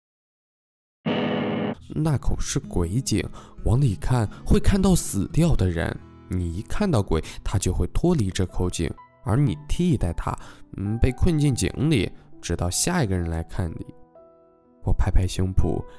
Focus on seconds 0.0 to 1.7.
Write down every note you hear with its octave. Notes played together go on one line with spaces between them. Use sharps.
D#2 G#2 B2 G#3 B3 D4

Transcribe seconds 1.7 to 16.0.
那口是鬼井，往里看会看到死掉的人。你一看到鬼，他就会脱离这口井，而你替代他，嗯，被困进井里，直到下一个人来看你。我拍拍胸脯，